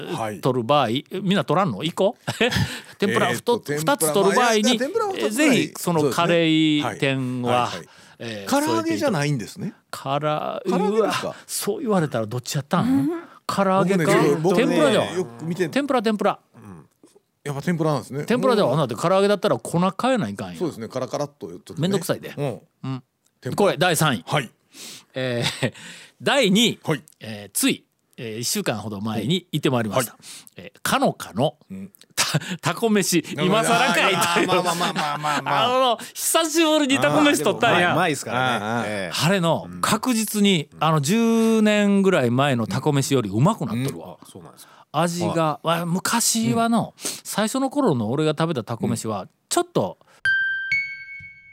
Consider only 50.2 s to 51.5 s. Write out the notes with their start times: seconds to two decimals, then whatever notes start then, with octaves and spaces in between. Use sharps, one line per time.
50.25 G6
50.72 C#7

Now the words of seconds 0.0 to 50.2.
取る場合えみんな取らんの？1個 天ぷらえーっと 2, 2つ取る場合に ぜひそのカレー店はえー唐揚げじゃいないんですね。から唐揚げですか？そう言われたらどっちやったん？唐揚げか？僕ね天ぷらではよく見て天ぷら天ぷら。やっぱ天ぷらなんですね。天ぷらではなって唐揚げだったら粉変えないかんよそうですね。カラカラっとちょっとね。めんどくさいで。うん。これ第3位。はい。えー 第2位、はい。えーつい、え1週間ほど前に行ってまいりました、えーかのかのタコ飯今更かい。というまあまあまあまあまあまあ。あの久しぶりにタコ飯取ったんや。前ですからああねええ。晴れの確実にあの10年ぐらい前のタコ飯よりうまくなっとるわ、そうなんですか。味が、あ昔はの、最初の頃の俺が食べたタコ飯はちょっと